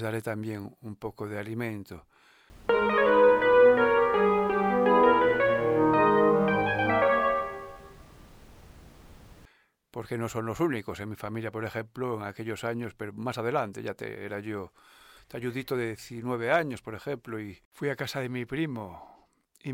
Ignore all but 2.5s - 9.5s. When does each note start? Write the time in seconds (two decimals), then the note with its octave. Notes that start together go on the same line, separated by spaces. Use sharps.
2.69 G#3 A#4
2.88 G#3 D#5
2.98 C#5
3.06 D#4 B4
3.23 A#2
3.41 G4 B4
3.60 B3
3.77 A#4 C#5
3.95 G4
4.14 G3 G#4
4.32 G3
4.50 G3 G4
4.68 B3
4.86 E4 G#4
5.03 A#2 A#4
5.21 A#2 B4
5.40 A#2 C#5
5.58 D#3
5.76 D#4
5.93 G#3 D#5
6.12 D#3
6.30 G3
6.48 G#2 G5
6.66 G#2 G#5
6.79 G5
6.84 A#3
6.90 E5
7.02 G4 C#5